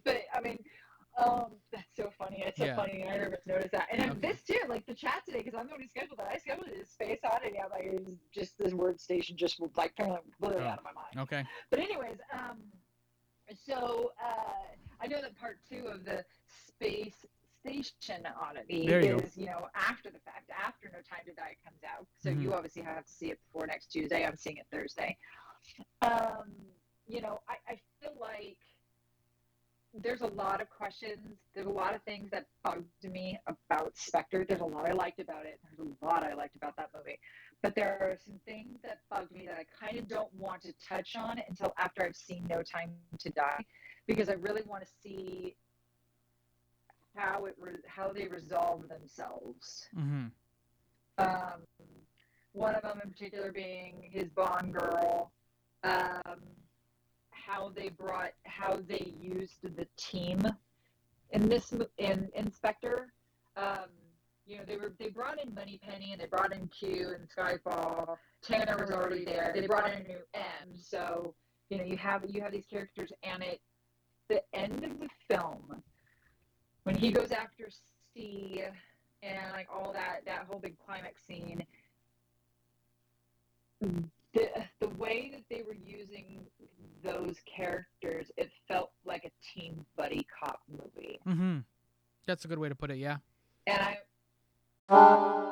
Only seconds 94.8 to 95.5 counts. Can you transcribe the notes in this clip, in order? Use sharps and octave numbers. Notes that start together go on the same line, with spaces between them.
G3 G#3 D4